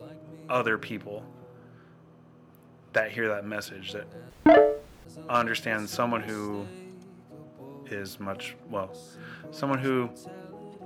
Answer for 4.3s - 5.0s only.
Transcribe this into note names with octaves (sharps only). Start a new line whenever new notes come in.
D#4 A4 D5 E5 F5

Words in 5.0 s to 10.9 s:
understand someone who is much well someone who